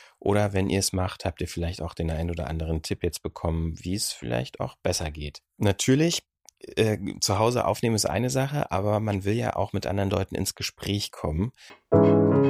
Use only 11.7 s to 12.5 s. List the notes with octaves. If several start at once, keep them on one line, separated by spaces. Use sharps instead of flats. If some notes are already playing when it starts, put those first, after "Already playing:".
G#2 E3 G#3 C#4 E4
C#3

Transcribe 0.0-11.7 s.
Oder wenn ihr es macht, habt ihr vielleicht auch den einen oder anderen Tipp jetzt bekommen, wie es vielleicht auch besser geht. Natürlich, äh, zu Hause aufnehmen ist eine Sache, aber man will ja auch mit anderen Leuten ins Gespräch kommen.